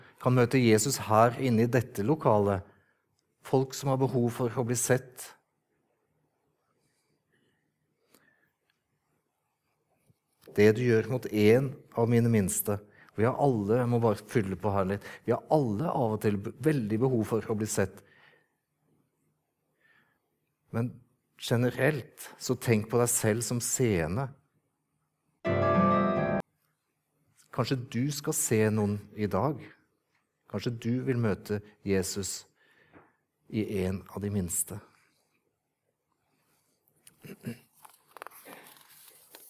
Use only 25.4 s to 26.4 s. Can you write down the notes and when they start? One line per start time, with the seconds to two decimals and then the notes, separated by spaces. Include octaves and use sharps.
25.45 F1 G2 B3 F4 D5 E5
25.62 C#5 G#5 D6
25.74 F3 G3 G4
25.90 D#5 E5 D#6 E6
26.15 G#1 D2 G5 G#6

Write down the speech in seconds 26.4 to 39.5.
Kanskje du skal se noen i dag. Kanskje du vil møte Jesus i en av de minste.